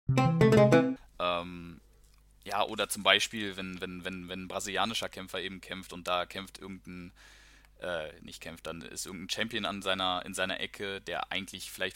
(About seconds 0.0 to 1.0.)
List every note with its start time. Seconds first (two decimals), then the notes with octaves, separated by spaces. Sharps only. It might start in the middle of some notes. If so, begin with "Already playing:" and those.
0.09 C3
0.18 C4
0.25 E3
0.41 C3 A3
0.52 A3
0.57 C3 G#3
0.72 E3 C4